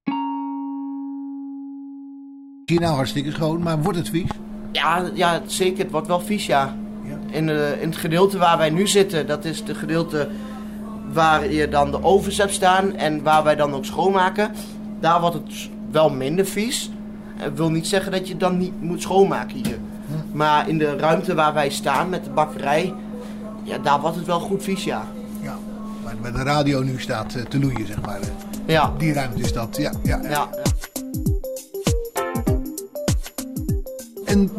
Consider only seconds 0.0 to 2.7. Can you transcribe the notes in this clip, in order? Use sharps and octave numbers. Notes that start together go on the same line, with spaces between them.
C#4 A#5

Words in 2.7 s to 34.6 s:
hier nou hartstikke schoon, maar wordt het vies? ja, ja zeker. Het wordt wel vies, ja. In, de, in het gedeelte waar wij nu zitten, dat is het gedeelte waar je dan de ovens hebt staan en waar wij dan ook schoonmaken. Daar wordt het wel minder vies. Dat wil niet zeggen dat je dan niet moet schoonmaken hier. Maar in de ruimte waar wij staan met de bakkerij, ja, daar wordt het wel goed vies, ja. Ja, waar de radio nu staat eh, te loeien, zeg maar. Ja. Die ruimte is dat, ja. ja, ja. Ja, En